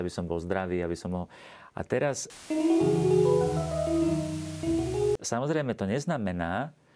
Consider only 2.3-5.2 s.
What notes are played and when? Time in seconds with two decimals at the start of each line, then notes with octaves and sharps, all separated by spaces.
2.50 D#4
2.60 E4
2.70 F#4
2.80 F#2 C#3 E3 G#4
2.95 F#4
3.10 G#4
3.25 B4
3.41 D#2 D#3 F#5
3.57 E5
3.71 D#5
3.87 E4
4.02 F#2 D#3 D#4
4.63 C#2 E4
4.67 B2
4.78 F#4
4.94 G#4